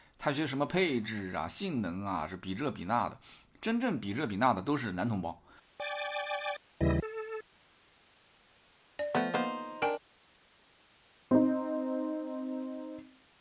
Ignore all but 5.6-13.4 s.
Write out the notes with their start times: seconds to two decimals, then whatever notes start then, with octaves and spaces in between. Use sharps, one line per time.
5.80 D5 G5 G#5 D6
6.81 D#2 C#3 E3 G3 E4 D#5
7.02 A4
8.99 D5
9.15 F3 A3 B3
9.34 A#3 B3 D#4 C5
9.82 D4 A#4 G5 G#5
11.31 C4 D#4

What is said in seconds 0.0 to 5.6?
它些什么配置啊、性能啊，是比这比那的。真正比这比那的都是男同胞，